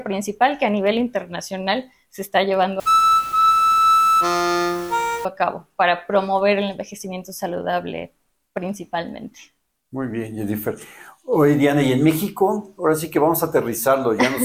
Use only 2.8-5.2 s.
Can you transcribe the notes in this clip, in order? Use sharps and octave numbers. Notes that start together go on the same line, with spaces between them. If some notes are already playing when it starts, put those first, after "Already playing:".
E6
E6
F3
A#4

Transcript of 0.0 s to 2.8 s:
principal que a nivel internacional se está llevando